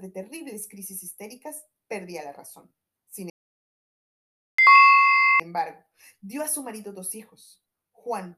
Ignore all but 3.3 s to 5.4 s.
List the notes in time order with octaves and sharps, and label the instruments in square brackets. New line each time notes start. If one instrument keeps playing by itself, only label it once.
[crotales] C7
C#6
E7